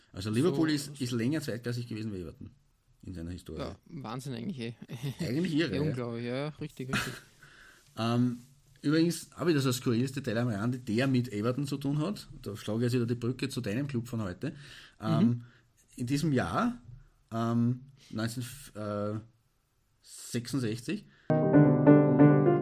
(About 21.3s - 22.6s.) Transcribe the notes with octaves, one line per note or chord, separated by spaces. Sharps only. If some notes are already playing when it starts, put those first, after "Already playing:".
Already playing: B2 D#3 D#4
G3
D3 D4
B2
D3 G3 D4
B2
D3 D4
G3
F4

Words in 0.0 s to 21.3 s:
Also Liverpool So- ist, ist länger zweitklassig gewesen wie Everton in seiner Historie. Ja, Wahnsinn eigentlich, eh. Eigentlich irre. Unglaublich, ja, richtig, richtig. Ähm, übrigens, auch wieder so ein skurriles Detail am Rande, der mit Everton zu tun hat. Da schlage ich jetzt wieder die Brücke zu deinem Club von heute. Ähm, In diesem Jahr, ähm, 1966,